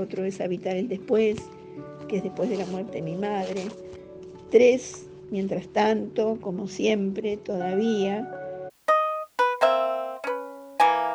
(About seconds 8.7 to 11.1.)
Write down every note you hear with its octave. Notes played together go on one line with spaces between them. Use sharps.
D#5
B4
A#3 C4 E5
C#4 B4
E3 A#3 G#5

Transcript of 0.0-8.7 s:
otro es Habitar el después, que es después de la muerte de mi madre. Tres, mientras tanto, como siempre, todavía.